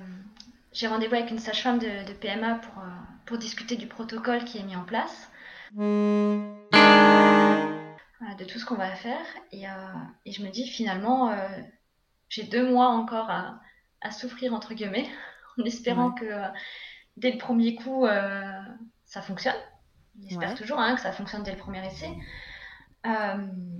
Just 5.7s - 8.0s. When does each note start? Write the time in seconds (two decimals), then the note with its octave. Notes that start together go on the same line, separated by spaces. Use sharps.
5.73 G#3
6.73 D#3 G#3 D4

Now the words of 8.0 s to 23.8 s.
de tout ce qu'on va faire. Et, euh, et, je me dis finalement, euh, j'ai deux mois encore à, à, souffrir, entre guillemets, en espérant que euh, dès le premier coup, ça fonctionne. J'espère toujours hein, que ça fonctionne dès le premier essai.